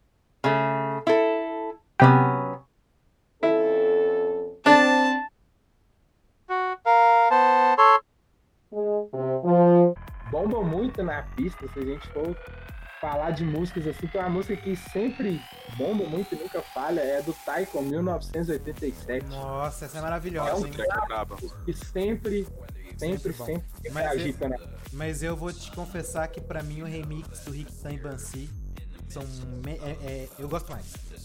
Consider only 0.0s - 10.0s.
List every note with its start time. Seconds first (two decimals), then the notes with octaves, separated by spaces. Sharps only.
0.44 C#3 A3
1.07 E4 A4
2.00 C3 F#3 B3 C#4 G4
3.43 F2 C#4 E4 A4
4.66 C4 D4 A5
6.49 F#4
6.86 A#4 F5
7.31 B3 C5 A5
7.78 A4 C#5 C6
8.74 G#3
9.14 C3
9.45 F3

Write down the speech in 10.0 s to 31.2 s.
bombam muito na pista, se a gente for falar de músicas assim, tem uma música que sempre bomba muito e nunca falha, é do Taiko 1987. Nossa, essa é maravilhosa, É um hein? É. Que sempre, sempre, bom. sempre, sempre Mas agita, né? Mas eu vou te confessar que pra mim o remix do Rick Tan e Bansi são. é- é- eu gosto mais.